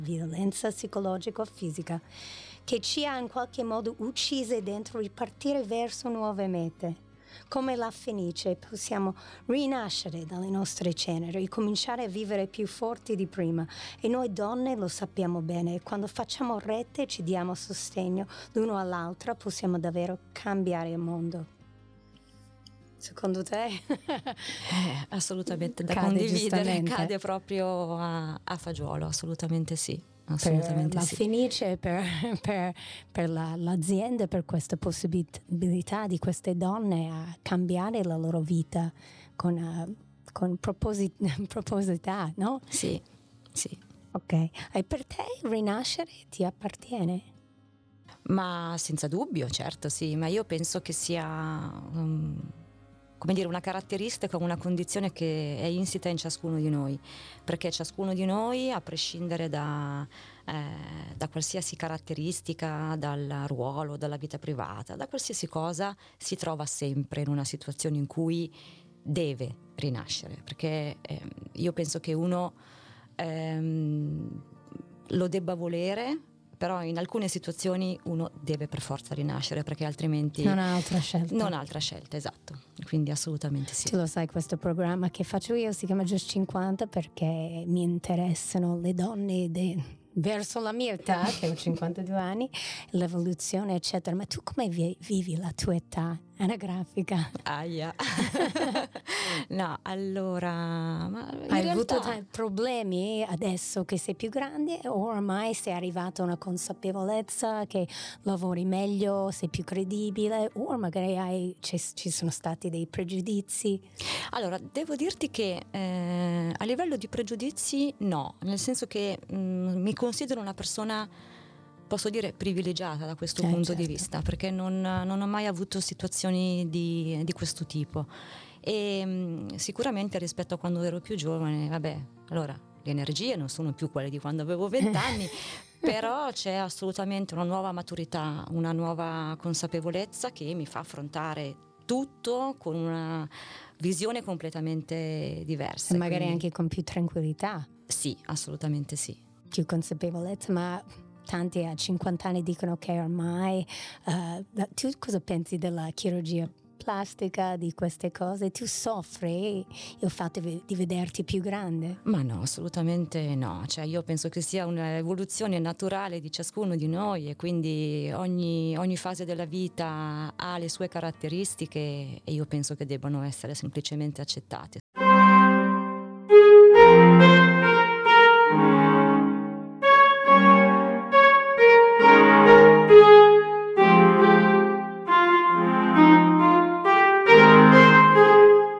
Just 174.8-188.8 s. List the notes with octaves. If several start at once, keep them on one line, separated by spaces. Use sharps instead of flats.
G3 C4 C5
G#4
F3 C4 A#4
C5
A#4
A#4
D#3 G#3 C#4
C#5
G3 A#3 C#4 C#5
C#5
A#4
D#3 G#3 C#4 A#4
A#4
G#4
F3 G#3 C4 G4
G4
F4
F3 G#3 C4
D#4
F4
G4
D#3 G#3 C4 A#4
C5
G#4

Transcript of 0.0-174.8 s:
violenza psicologica o fisica che ci ha in qualche modo uccise dentro ripartire verso nuove mete. Come la fenice possiamo rinascere dalle nostre ceneri, ricominciare a vivere più forti di prima e noi donne lo sappiamo bene, quando facciamo rete e ci diamo sostegno l'uno all'altra possiamo davvero cambiare il mondo. Secondo te? Eh, assolutamente da Cade condividere, cade proprio a, a fagiolo, assolutamente sì. Per Assolutamente la sì. Fenice, per, per- per la- l'azienda, per questa possibilità di queste donne a cambiare la loro vita con, eh, con proposi- proposità, no? Sì, sì. Ok, e per te rinascere ti appartiene? Ma senza dubbio, certo, sì, ma io penso che sia um, come dire, una caratteristica, una condizione che è insita in ciascuno di noi, perché ciascuno di noi, a prescindere da, eh, da qualsiasi caratteristica, dal ruolo, dalla vita privata, da qualsiasi cosa, si trova sempre in una situazione in cui deve rinascere, perché ehm, io penso che uno ehm, lo debba volere, però in alcune situazioni uno deve per forza rinascere perché altrimenti Non ha altra scelta. non ha altra scelta, esatto. Quindi assolutamente sì. Tu lo sai, questo programma che faccio io si chiama Just 50 perché mi interessano le donne de- verso la mia età, che ho 52 anni, l'evoluzione, eccetera. Ma tu come vi- vivi la tua età anagrafica? Aia. no, allora, Hai realtà- avuto problemi adesso che sei più grande o ormai sei arrivato a una consapevolezza che lavori meglio, sei più credibile o magari hai- ci, sono stati dei pregiudizi? Allora, devo dirti che eh, a livello di pregiudizi no, nel senso che mm, mi considero una persona, posso dire, privilegiata da questo Eh, punto di certo. vista, perché non, non ho mai avuto situazioni di, di questo tipo. E mm, sicuramente rispetto a quando ero più giovane, vabbè, allora le energie non sono più quelle di quando avevo vent'anni. Però c'è assolutamente una nuova maturità, una nuova consapevolezza che mi fa affrontare tutto con una visione completamente diversa. E magari quindi- anche con più tranquillità. Sì, assolutamente sì. più consapevolezza, ma tanti a 50 anni dicono che ormai da- tu cosa pensi della chirurgia plastica, di queste cose? Tu soffri il fatto di vederti più grande? Ma no, assolutamente no. Cioè, io penso che sia un'evoluzione naturale di ciascuno di noi e quindi ogni, ogni fase della vita ha le sue caratteristiche e io penso che debbano essere semplicemente accettate.